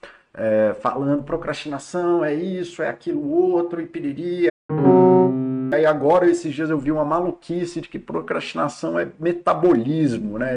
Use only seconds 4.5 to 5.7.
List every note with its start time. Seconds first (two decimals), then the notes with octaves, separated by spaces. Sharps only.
4.69 D#3
4.78 C#3
4.84 C3 F#3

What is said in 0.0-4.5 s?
É, falando procrastinação é isso, é aquilo outro, e piriri.